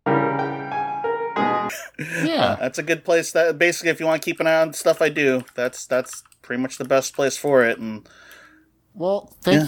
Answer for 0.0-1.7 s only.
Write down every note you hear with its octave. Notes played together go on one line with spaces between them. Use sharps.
C#3 E3 G3 A#4
G5
G#5
A#4
B2 G#3 G#4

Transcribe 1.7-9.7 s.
Yeah. that's a good place. That basically, if you want to keep an eye on stuff I do, that's that's pretty much the best place for it. And Well, thank Yeah.